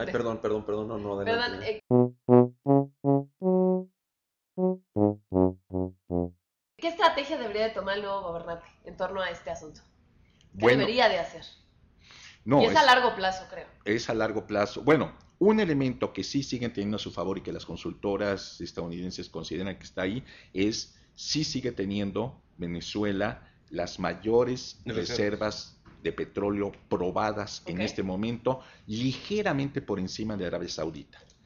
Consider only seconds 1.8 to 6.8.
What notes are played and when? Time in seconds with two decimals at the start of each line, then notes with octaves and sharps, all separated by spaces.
1.90 B2
2.28 B2
2.67 C#3
3.05 C#3
3.43 F#3
4.58 F#3
4.96 G#2
5.34 F#2
5.72 F#2
6.11 F2